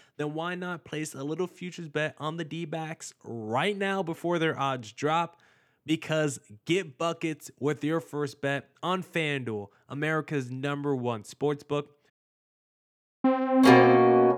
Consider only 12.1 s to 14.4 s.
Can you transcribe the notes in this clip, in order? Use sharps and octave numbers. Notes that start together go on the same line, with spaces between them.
C4
B2 A#3 C#4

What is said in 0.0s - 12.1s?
then why not place a little futures bet on the D backs right now before their odds drop? Because get buckets with your first bet on FanDuel, America's number one sportsbook.